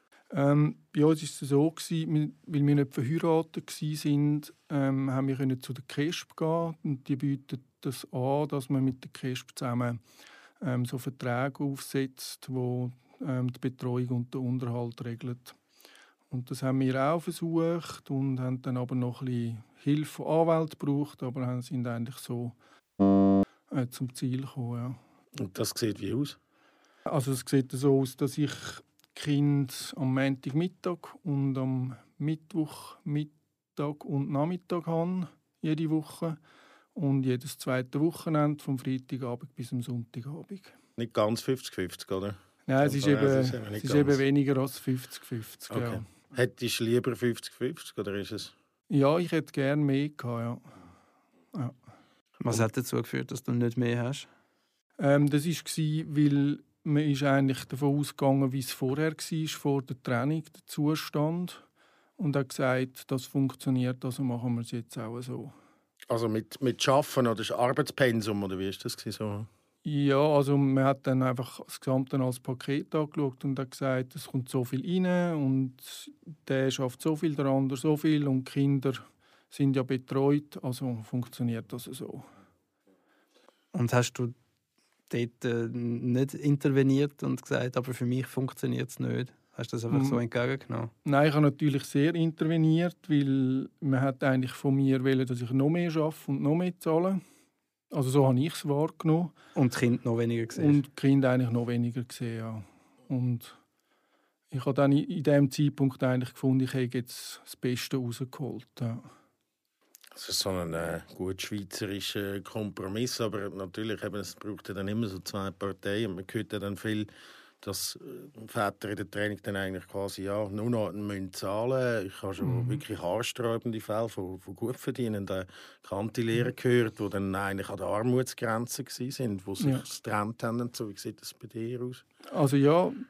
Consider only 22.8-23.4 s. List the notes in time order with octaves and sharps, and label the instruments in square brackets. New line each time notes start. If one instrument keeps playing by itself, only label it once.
[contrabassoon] G2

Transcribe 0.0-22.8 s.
ähm, bei uns war es so, gewesen, weil wir nicht verheiratet waren, ähm, haben wir zu der KESP gehen und die bietet das an, dass man mit der KESP zusammen ähm, so Verträge aufsetzt, wo ähm, die Betreuung und den Unterhalt regelt. Und das haben wir auch versucht und haben dann aber noch ein bisschen Hilfe von Anwälten gebraucht, aber sind eigentlich so